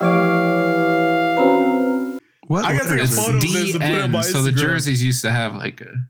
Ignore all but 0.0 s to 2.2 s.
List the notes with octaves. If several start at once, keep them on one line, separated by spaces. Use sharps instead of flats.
E3 F3 A3 G4 C#5 F5 D6
C4 C#4 F#4 B4 A#5